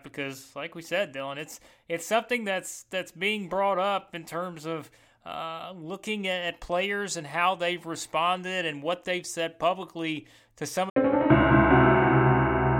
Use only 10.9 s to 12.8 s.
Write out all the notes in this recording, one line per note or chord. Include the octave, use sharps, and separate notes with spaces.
C4
C#4
D4
D#4
C#2 E4
C#2
C3 F#4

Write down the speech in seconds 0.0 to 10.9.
Because, like we said, Dylan, it's it's something that's that's being brought up in terms of uh, looking at players and how they've responded and what they've said publicly to some